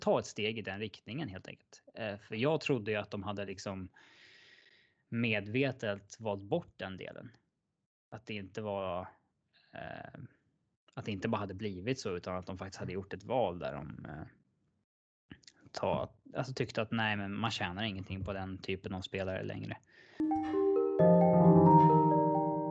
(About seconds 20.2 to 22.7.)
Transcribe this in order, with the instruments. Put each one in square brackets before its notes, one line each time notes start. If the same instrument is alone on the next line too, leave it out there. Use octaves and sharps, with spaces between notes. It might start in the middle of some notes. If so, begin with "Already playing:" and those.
Already playing: [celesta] D#4
G5
G4
A#4
[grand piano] F3 [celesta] D#5
[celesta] G5
[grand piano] F3
E3
[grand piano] D#3 [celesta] G4
[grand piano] E3
[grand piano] D#3 [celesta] A#5
[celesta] A#4
D5
G5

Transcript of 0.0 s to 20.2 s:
ta ett steg i den riktningen helt enkelt. Eh, för jag trodde ju att de hade liksom medvetet valt bort den delen. Att det inte var eh, att det inte bara hade blivit så utan att de faktiskt hade gjort ett val där de eh, ta, alltså tyckte att nej, men man tjänar ingenting på den typen av spelare längre.